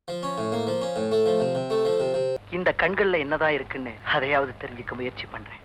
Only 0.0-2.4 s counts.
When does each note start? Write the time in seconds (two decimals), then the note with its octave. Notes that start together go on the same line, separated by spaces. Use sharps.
0.08 F3
0.23 C#4
0.38 A2
0.52 A#3
0.67 F3
0.81 C#4
0.96 A2
1.12 A3
1.26 F3
1.40 C3
1.55 C3
1.70 A3
1.85 F3
2.00 C3
2.14 C3